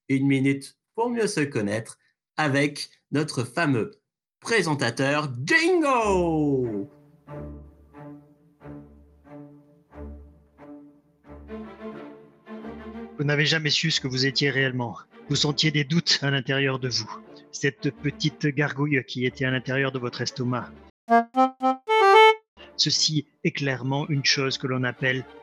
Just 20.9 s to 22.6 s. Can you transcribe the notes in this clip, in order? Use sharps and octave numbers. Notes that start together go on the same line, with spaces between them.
A#3
C4
C4
A4
G4
A4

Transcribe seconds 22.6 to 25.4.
Ceci est clairement une chose que l'on appelle